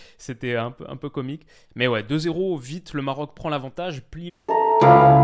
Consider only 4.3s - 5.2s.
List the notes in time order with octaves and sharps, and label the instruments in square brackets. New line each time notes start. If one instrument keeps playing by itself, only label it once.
[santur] A4 E5 A#5
[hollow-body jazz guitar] C#2 [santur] E4 B4 F5